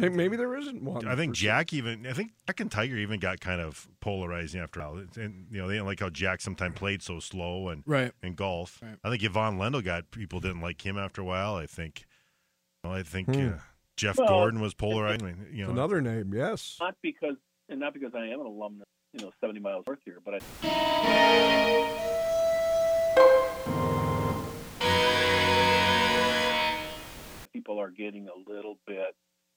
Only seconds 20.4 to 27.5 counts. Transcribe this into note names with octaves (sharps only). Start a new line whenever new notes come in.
D#4 E4
A3 C#4 A#4 D#5
E5
C5 C6
E2 G#2 D3 C4 A#4 C6
F#2 A#3 D#4 B4 G#6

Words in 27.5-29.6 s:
think people are getting a little bit